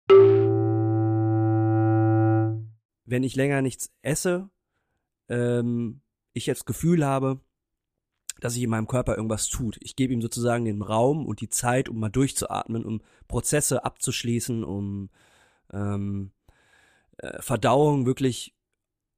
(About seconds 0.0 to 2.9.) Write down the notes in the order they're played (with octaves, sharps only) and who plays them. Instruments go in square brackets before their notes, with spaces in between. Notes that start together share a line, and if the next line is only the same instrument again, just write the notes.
[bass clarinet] A2 [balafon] G4